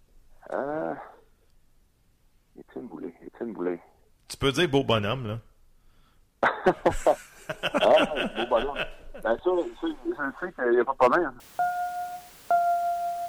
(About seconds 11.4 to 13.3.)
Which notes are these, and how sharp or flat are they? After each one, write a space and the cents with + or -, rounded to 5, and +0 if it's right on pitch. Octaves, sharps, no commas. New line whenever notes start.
F5 +35
F5 -10